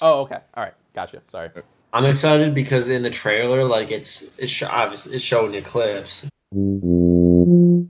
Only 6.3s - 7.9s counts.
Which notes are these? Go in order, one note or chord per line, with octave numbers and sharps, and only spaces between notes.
G2
F2
F3